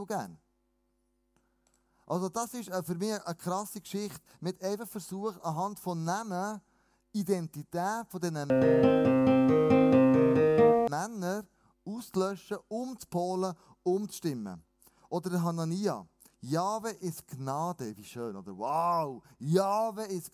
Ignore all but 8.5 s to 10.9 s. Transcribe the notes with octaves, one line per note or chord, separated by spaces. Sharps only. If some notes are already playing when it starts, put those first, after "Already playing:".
Already playing: C3
D#3
C4
C3
C4
D#3
C4
C3
D#3
D#3
A#3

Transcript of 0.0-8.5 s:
du gerne. Also das ist äh, für mich eine krasse Geschichte mit einfach Versuch, anhand von Namen Identität von diesen